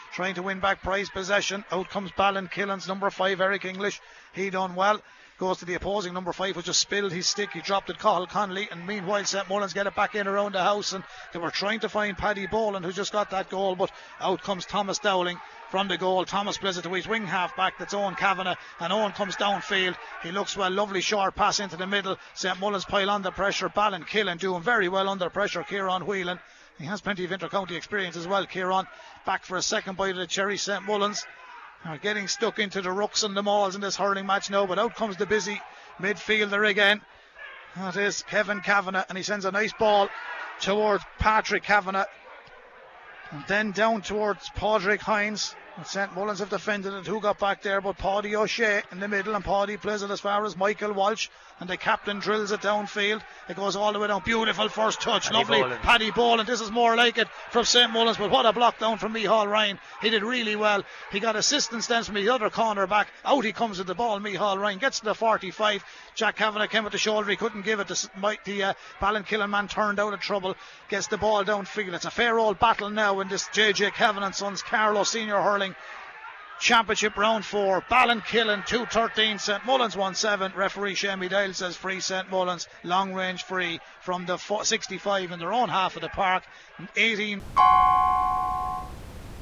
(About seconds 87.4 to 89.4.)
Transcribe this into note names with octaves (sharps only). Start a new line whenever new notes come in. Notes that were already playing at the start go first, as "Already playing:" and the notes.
F#5 G#5 C6 C#6